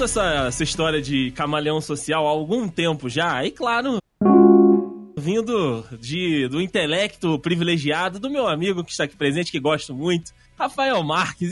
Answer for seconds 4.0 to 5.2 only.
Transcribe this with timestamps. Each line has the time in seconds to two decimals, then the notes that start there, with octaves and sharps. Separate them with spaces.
4.21 G#3
4.25 F#4
4.29 C#4
4.33 F4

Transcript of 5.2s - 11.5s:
vindo de, do intelecto privilegiado do meu amigo que está aqui presente, que gosto muito, Rafael Marques.